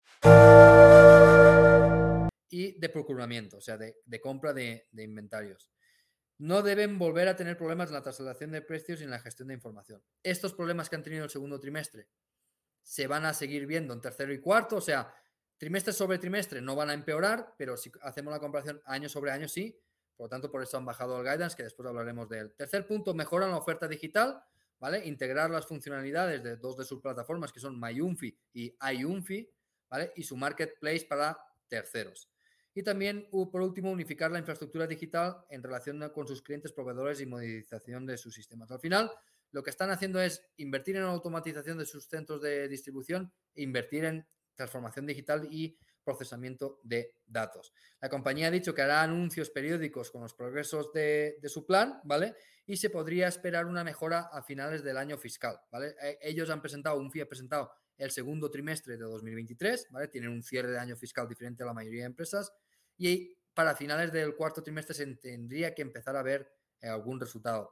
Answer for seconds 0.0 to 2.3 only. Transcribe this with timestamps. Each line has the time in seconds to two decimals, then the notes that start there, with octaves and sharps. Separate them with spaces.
0.24 A1 A#4 D5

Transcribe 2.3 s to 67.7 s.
Y de procuramiento, o sea, de, compra de, inventarios. No deben volver a tener problemas en la traslación de precios y en la gestión de información. Estos problemas que han tenido el segundo trimestre se van a seguir viendo en tercero y cuarto, o sea, trimestre sobre trimestre no van a empeorar, pero si hacemos la comparación año sobre año sí. Por lo tanto, por eso han bajado el guidance, que después hablaremos de él. Tercer punto, mejoran la oferta digital, ¿vale? Integrar las funcionalidades de dos de sus plataformas, que son MyUnfi y iUnfi, y su marketplace para terceros. Y también, por último, unificar la infraestructura digital en relación con sus clientes, proveedores y modernización de sus sistemas. Al final, lo que están haciendo es invertir en automatización de sus centros de distribución e invertir en transformación digital y procesamiento de datos. La compañía ha dicho que hará anuncios periódicos con los progresos de, su plan, ¿vale? Y se podría esperar una mejora a finales del año fiscal, ¿vale? E, ellos han presentado, un ha presentado el segundo trimestre de 2023, ¿vale? Tienen un cierre de año fiscal diferente a la mayoría de empresas y para finales del cuarto trimestre se tendría que empezar a ver eh, algún resultado.